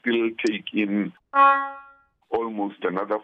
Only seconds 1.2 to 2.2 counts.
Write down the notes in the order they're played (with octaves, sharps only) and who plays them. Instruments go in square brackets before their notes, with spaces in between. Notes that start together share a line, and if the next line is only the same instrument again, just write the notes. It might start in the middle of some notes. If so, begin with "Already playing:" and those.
[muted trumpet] C#4